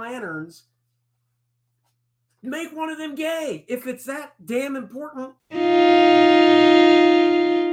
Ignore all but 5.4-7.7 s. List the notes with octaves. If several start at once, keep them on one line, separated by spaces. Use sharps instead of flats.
D#4 F4